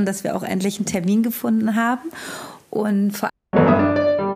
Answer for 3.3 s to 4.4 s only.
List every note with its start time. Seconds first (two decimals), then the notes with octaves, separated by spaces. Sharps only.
3.53 A1 G#2 B2 F#3
3.67 G2 E5 D#6
3.79 D4
3.96 D5
4.19 G3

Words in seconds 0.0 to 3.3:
und dass wir auch endlich einen Termin gefunden haben. Und vor